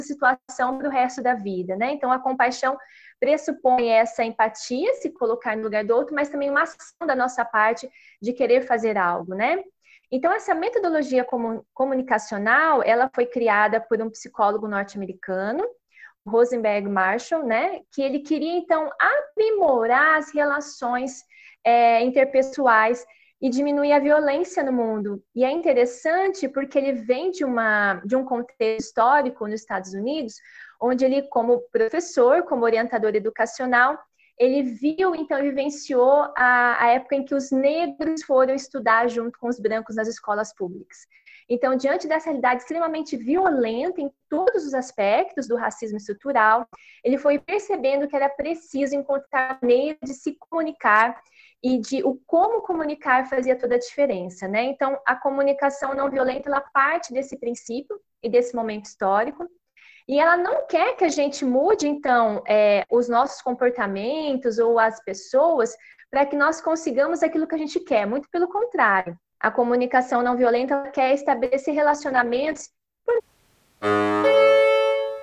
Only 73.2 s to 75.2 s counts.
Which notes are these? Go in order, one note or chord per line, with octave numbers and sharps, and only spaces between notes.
G#2
A4 C#5